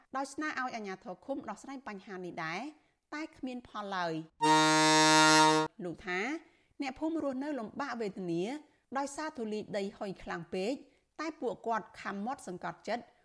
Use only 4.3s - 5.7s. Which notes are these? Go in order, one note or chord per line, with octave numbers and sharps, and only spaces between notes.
D#3 A#4 A#5